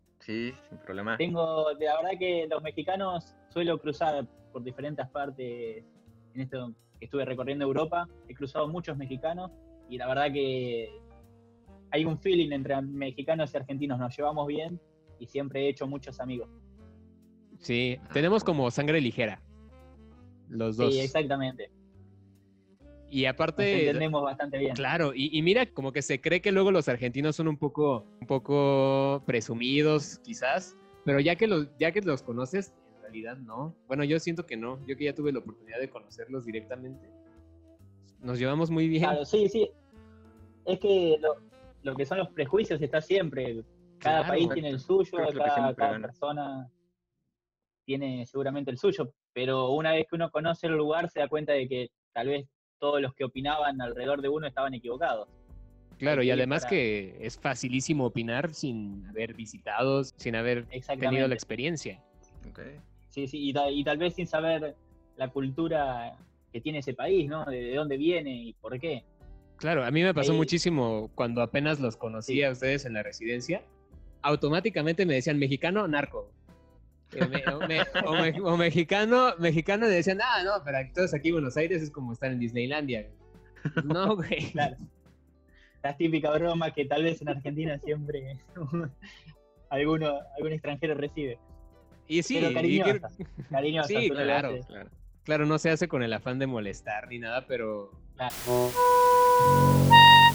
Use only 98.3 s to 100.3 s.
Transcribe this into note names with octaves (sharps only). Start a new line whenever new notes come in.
B2
B4
F#1
A#5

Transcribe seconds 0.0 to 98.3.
Sí, sin problema. Tengo, la verdad que los mexicanos suelo cruzar por diferentes partes en esto que estuve recorriendo Europa. He cruzado muchos mexicanos y la verdad que hay un feeling entre mexicanos y argentinos. Nos llevamos bien y siempre he hecho muchos amigos. Sí, Ah, tenemos como sangre ligera. Los dos. Sí, exactamente. Y Nos aparte, entendemos bastante bien. claro, y, y mira, como que se cree que luego los argentinos son un poco, un poco presumidos, quizás, pero ya que los, ya que los conoces, en realidad no. Bueno, yo siento que no. Yo que ya tuve la oportunidad de conocerlos directamente. Nos llevamos muy bien. Claro, sí, sí. Es que lo, lo que son los prejuicios está siempre. Cada Claro. país tiene el suyo, cada, cada persona tiene seguramente el suyo. Pero una vez que uno conoce el lugar, se da cuenta de que tal vez todos los que opinaban alrededor de uno estaban equivocados. Claro, y además para- que es facilísimo opinar sin haber visitado, sin haber tenido la experiencia. Sí, sí, y, ta- y tal vez sin saber la cultura que tiene ese país, ¿no? De, de dónde viene y por qué. Claro, a mí me pasó Ahí- muchísimo cuando apenas los conocí a ustedes en la residencia. Automáticamente me decían mexicano, narco. Eh, me- o, me- o me- o mexicano, mexicano y decían, ah, no, pero todos aquí en Buenos Aires es como estar en Disneylandia. No, güey. Claro. La típica broma que tal vez en Argentina siempre alguno, algún extranjero recibe. Y sí, Pero y que- Cariñosa, Sí, tú no le claro, Claro. claro, no se hace con el afán de molestar ni nada, pero, Claro.